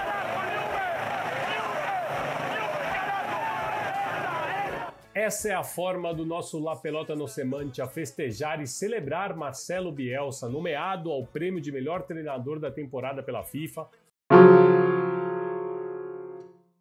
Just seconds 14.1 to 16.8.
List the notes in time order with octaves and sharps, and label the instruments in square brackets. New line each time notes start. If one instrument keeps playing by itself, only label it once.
[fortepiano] C#3 F3 F#3